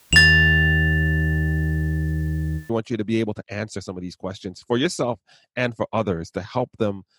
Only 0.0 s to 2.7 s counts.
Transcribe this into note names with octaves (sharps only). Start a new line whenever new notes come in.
D#2 A6 F7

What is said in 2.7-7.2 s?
want you to be able to answer some of these questions for yourself and for others to help them,